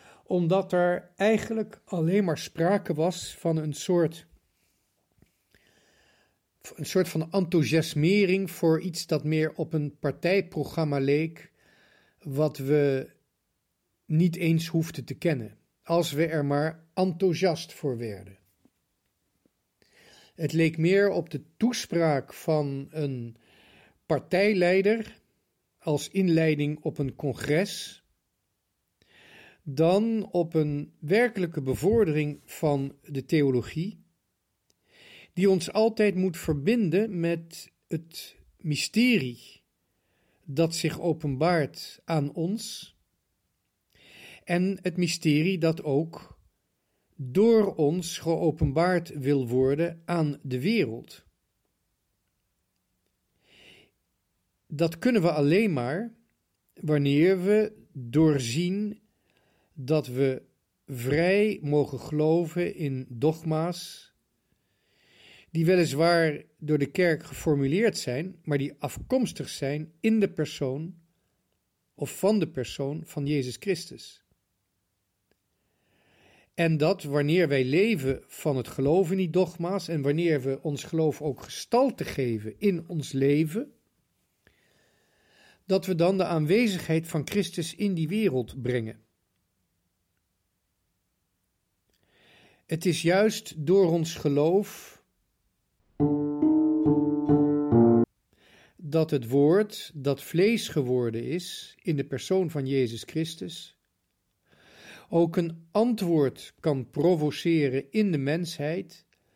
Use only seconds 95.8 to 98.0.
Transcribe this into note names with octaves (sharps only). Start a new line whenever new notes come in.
D3
D#4
D3
D3
A#2